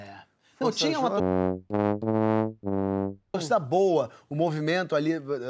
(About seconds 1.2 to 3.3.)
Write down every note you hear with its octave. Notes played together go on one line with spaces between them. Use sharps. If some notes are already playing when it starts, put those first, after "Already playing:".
Already playing: F#2
G#2
A2
G2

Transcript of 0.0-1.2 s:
Não, Força tinha uma jovem.